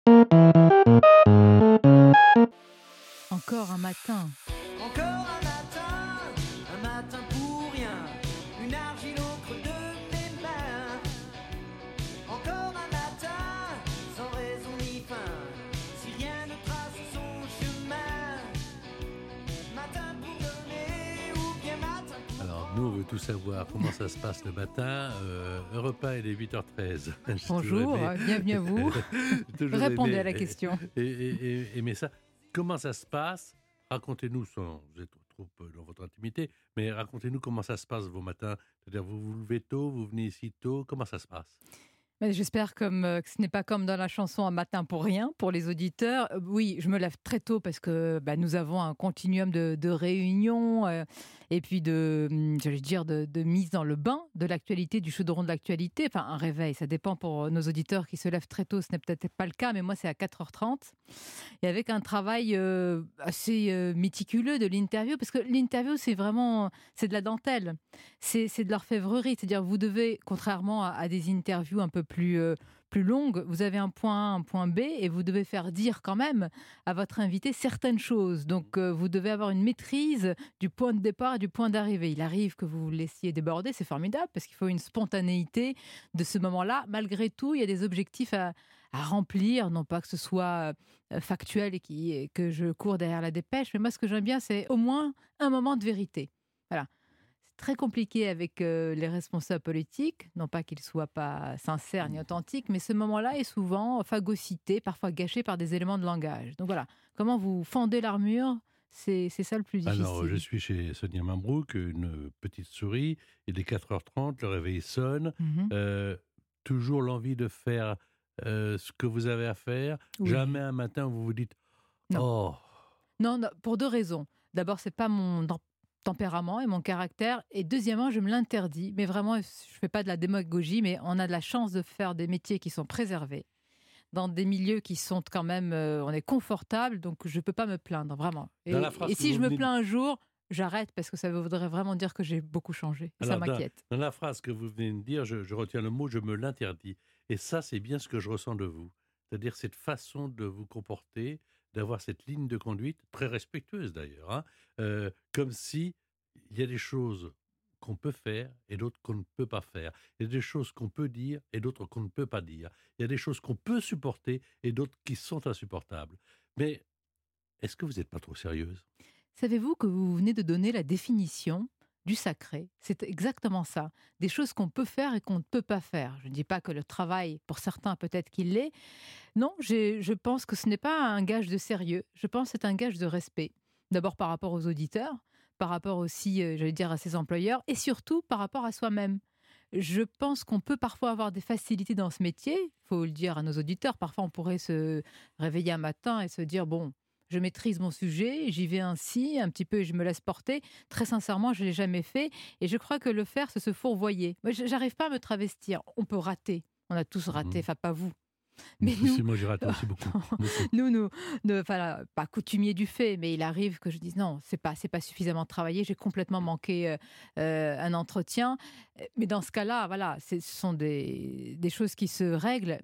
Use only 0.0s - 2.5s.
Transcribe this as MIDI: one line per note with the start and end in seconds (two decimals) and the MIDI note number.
0.07 0.23 58
0.31 0.51 52
0.55 0.69 52
0.70 0.83 67
0.86 0.99 46
1.03 1.23 75
1.26 1.59 44
1.61 1.76 57
1.84 2.13 49
2.14 2.33 80
2.36 2.44 58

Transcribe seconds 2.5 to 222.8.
Encore un matin. Tout savoir comment ça se passe le matin. Euh, Europe 1, il est 8h13. J'ai toujours Bonjour, aimé- euh, bienvenue à vous. Répondez aimé- à la question. Et, et, et- mais ça, comment ça se passe? Racontez-nous, sans vous êtes trop peu dans votre intimité, mais racontez-nous comment ça se passe vos matins. C'est-à-dire, vous vous levez tôt, vous venez ici tôt, comment ça se passe? J'espère euh, que ce n'est pas comme dans la chanson Un matin pour rien pour les auditeurs. Euh, Oui, je me lève très tôt parce que bah, nous avons un continuum de, de réunions euh, et puis de, hum, j'allais dire, de, mise dans le bain de l'actualité, du chaudron de l'actualité. Enfin, un réveil, ça dépend pour nos auditeurs qui se lèvent très tôt. Ce n'est peut-être pas le cas, mais moi, c'est à 4h30. Et avec un travail assez méticuleux de l'interview, parce que l'interview, c'est vraiment, c'est de la dentelle c'est de l'orfèvrerie. C'est-à-dire, vous devez, contrairement à des interviews un peu plus, euh, plus longues, vous avez un point A, un point B, et vous devez faire dire quand même à votre invité certaines choses. Donc, euh, vous devez avoir une maîtrise du point de départ et du point d'arrivée. Il arrive que vous vous laissiez déborder, c'est formidable, parce qu'il faut une spontanéité de ce moment-là. Malgré tout, il y a des objectifs à, remplir, non pas que ce soit euh, factuel et, et que je cours derrière la dépêche, mais moi, ce que j'aime bien, c'est au moins un moment de vérité. Voilà. Très compliqué avec euh, les responsables politiques, non pas qu'ils soient pas sincères ni authentiques, mais ce moment-là est souvent phagocyté, parfois gâché par des éléments de langage. Donc voilà, comment vous fendez l'armure, c'est c'est ça le plus difficile. Alors, je suis chez Sonia Mambrouk, une petite souris, il est 4h30, le réveil sonne. Mhm. Euh, toujours l'envie de faire euh, ce que vous avez à faire. Oui. Jamais un matin où vous vous dites Oh, Non, non, pour deux raisons. D'abord, c'est pas mon tempérament et mon caractère. Et deuxièmement, je me l'interdis. Mais vraiment, je fais pas de la démagogie, mais on a de la chance de faire des métiers qui sont préservés dans des milieux qui sont quand même, euh, on est confortable, donc je peux pas me plaindre vraiment. Et, si je me plains un jour, j'arrête parce que ça voudrait vraiment dire que j'ai beaucoup changé. Ça dans- m'inquiète. Dans la phrase que vous venez de dire, je, je retiens le mot, je me l'interdis. Et ça, c'est bien ce que je ressens de vous. C'est-à-dire cette façon de vous comporter, d'avoir cette ligne de conduite, très respectueuse d'ailleurs, hein, euh, comme si il y a des choses qu'on peut faire et d'autres qu'on ne peut pas faire. Il y a des choses qu'on peut dire et d'autres qu'on ne peut pas dire. Il y a des choses qu'on peut supporter et d'autres qui sont insupportables. Mais est-ce que vous n'êtes pas trop sérieuse? Savez-vous que vous venez de donner la définition du sacré C'est exactement ça. Des choses qu'on peut faire et qu'on ne peut pas faire. Je ne dis pas que le travail, pour certains, peut-être qu'il l'est. Non, je pense que ce n'est pas un gage de sérieux. Je pense que c'est un gage de respect. D'abord par rapport aux auditeurs, par rapport aussi, euh, j'allais dire, à ses employeurs, et surtout par rapport à soi-même. Je pense qu'on peut parfois avoir des facilités dans ce métier. Il faut le dire à nos auditeurs. Parfois, on pourrait se réveiller un matin et se dire bon, je maîtrise mon sujet, j'y vais ainsi, un petit peu, et je me laisse porter. Très sincèrement, je ne l'ai jamais fait. Et je crois que le faire, c'est se fourvoyer. Moi, j'arrive pas à me travestir. On peut rater. On a tous raté, Mhm. enfin pas vous. Mais nous, moi raté aussi beaucoup. beaucoup. nous, nous, ne, enfin, pas coutumier du fait, mais il arrive que je dise non, c'est pas, c'est pas suffisamment travaillé. J'ai complètement manqué euh, euh, un entretien. Mais dans ce cas-là, voilà, ce sont des, des choses qui se règlent.